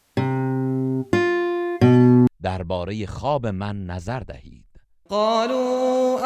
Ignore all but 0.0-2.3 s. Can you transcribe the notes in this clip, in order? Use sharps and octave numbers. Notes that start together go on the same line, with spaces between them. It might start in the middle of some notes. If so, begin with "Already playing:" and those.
C3
F4
B2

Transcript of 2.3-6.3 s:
درباره خواب من نظر دهید. قالوا